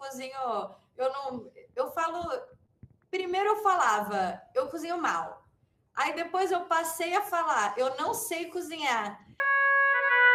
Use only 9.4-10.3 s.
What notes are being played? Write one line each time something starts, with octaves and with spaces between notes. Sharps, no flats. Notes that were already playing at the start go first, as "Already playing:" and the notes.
Already playing: C#5
B4
C#5
B4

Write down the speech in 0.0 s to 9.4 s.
cozinho, eu não, eu falo primeiro eu falava, eu cozinho mal. Aí depois eu passei a falar, eu não sei cozinhar.